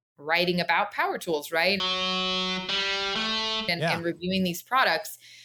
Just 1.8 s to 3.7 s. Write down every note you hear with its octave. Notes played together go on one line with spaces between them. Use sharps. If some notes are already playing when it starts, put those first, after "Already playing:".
Already playing: F#3
G3
A3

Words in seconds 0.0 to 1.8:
writing about power tools, right?